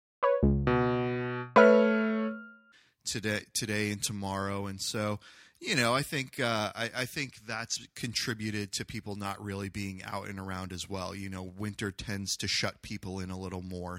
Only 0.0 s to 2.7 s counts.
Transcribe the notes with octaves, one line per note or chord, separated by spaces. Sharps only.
B4 C#5
C#2
B2
A3 B4 C#5 E5 F6